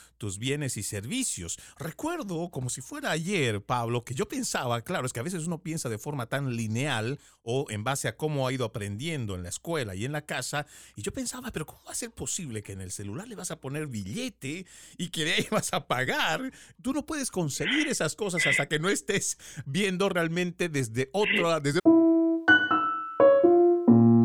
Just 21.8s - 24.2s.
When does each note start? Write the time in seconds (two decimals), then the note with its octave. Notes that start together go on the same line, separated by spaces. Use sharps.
21.85 E4
22.48 F#6
22.71 E6
23.20 C#5
23.43 F4
23.88 A#2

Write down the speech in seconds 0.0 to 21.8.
tus bienes y servicios. Recuerdo como si fuera ayer, Pablo, que yo pensaba, claro, es que a veces uno piensa de forma tan lineal o en base a cómo ha ido aprendiendo en la escuela y en la casa, y yo pensaba, pero ¿cómo va a ser posible que en el celular le vas a poner billete y que de ahí vas a pagar? Tú no puedes conseguir esas cosas hasta que no estés viendo realmente desde otra, desde